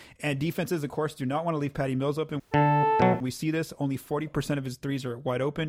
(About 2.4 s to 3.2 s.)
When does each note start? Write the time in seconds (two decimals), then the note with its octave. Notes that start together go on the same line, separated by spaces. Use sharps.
2.54 D3 A4
3.00 B2 F#3